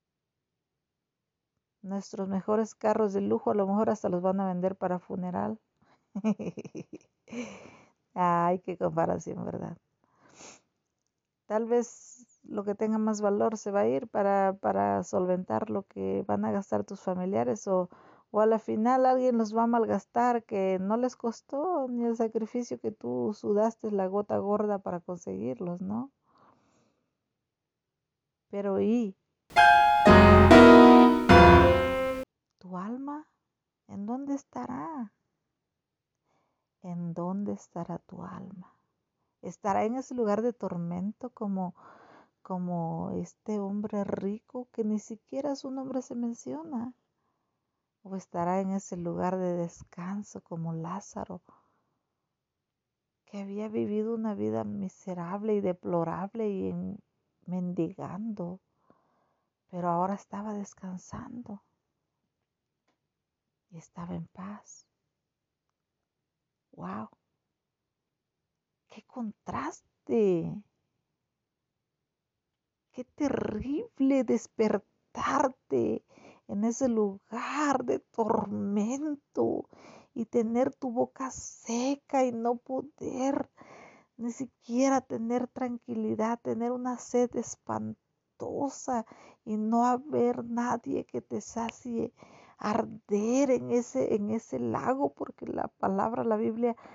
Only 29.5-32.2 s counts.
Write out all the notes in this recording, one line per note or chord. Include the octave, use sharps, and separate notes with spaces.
F5 G#5 G6
F1 F#3 G#3 D#5
B3 D#4 E4 F#4 A#4 E5
D1 F2 B4 F5
C4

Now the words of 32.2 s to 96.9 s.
tu alma? ¿En dónde estará? ¿En dónde estará tu alma? ¿Estará en ese lugar de tormento como, como este hombre rico que ni siquiera su nombre se menciona? ¿O estará en ese lugar de descanso como Lázaro, que había vivido una vida miserable y deplorable y en, mendigando, pero ahora estaba descansando y estaba en paz? ¡Wow! ¡Qué contraste! ¡Qué terrible despertarte en ese lugar de tormento y tener tu boca seca y no poder ni siquiera tener tranquilidad, tener una sed espantosa y no haber nadie que te sacie, arder en ese, en ese lago, porque la palabra, la Biblia